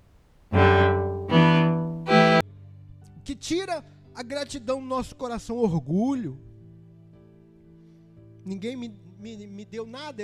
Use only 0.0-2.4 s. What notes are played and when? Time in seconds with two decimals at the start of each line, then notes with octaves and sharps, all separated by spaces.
0.52 F#2 D3 G3
1.30 E3 B3 D4
2.08 E3 A3 E4 G4 B4